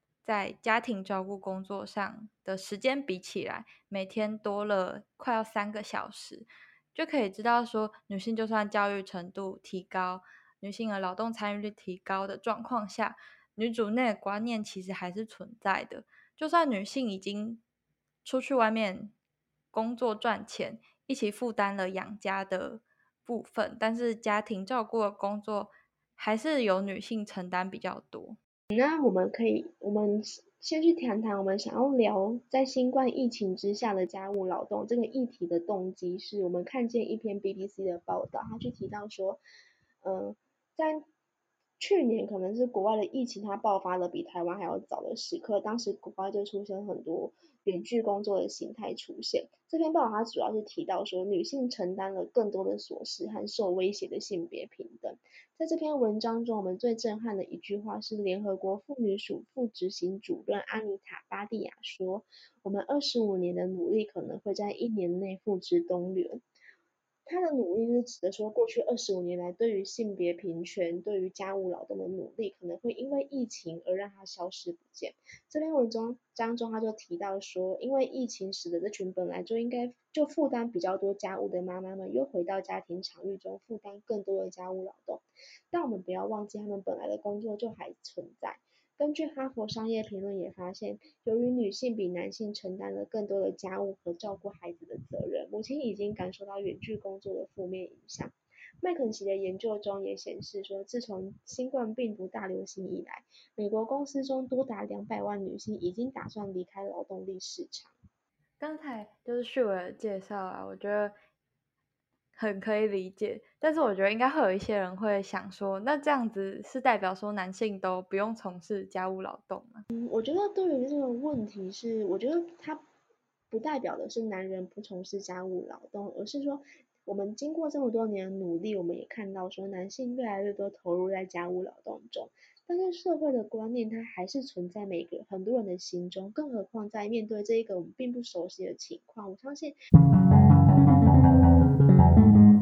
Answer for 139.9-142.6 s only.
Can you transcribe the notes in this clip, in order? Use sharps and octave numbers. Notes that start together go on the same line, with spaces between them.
C#3 E3
C#3 F#3
F#2 G#3
C#3 E3
F#2
C#4
C#3 C4
E2 A3
C4
E2
E2
C#3
C#3
F#3
E2
G#2 A3
G#2 G#3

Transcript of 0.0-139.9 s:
在家庭照顾工作上的时间比起来，每天多了快要三个小时，就可以知道说，女性就算教育程度提高，女性的劳动参与率提高的状况下，女主内的观念其实还是存在的。就算女性已经出去外面工作赚钱，一起负担了养家的部分，但是家庭照顾的工作还是由女性承担比较多。那我们可以，我们 先去谈谈我们想要聊在新冠疫情之下的家务劳动这个议题的动机，是我们看见一篇 BBC 的报道，他去提到说，嗯，在。去年可能是国外的疫情，它爆发的比台湾还要早的时刻，当时国外就出现很多远距工作的形态出现。这篇报道它主要是提到说，女性承担了更多的琐事和受威胁的性别平等。在这篇文章中，我们最震撼的一句话是联合国妇女署副执行主任安妮塔巴蒂亚说：“我们二十五年的努力可能会在一年内付之东流。”他的努力是指的说，过去二十五年来对于性别平权、对于家务劳动的努力，可能会因为疫情而让它消失不见。这篇文章当中，他就提到说，因为疫情使得这群本来就应该就负担比较多家务的妈妈们，又回到家庭场域中负担更多的家务劳动。但我们不要忘记，他们本来的工作就还存在。根据哈佛商业评论也发现，由于女性比男性承担了更多的家务和照顾孩子的责任，母亲已经感受到远距工作的负面影响。麦肯锡的研究中也显示说，自从新冠病毒大流行以来，美国公司中多达两百万女性已经打算离开劳动力市场。刚才就是旭伟的介绍啊，我觉得。很可以理解，但是我觉得应该会有一些人会想说，那这样子是代表说男性都不用从事家务劳动吗？嗯，我觉得对于这个问题是，我觉得它不代表的是男人不从事家务劳动，而是说我们经过这么多年的努力，我们也看到说男性越来越多投入在家务劳动中。但是社会的观念，它还是存在每个很多人的心中，更何况在面对这一个我们并不熟悉的情况，我相信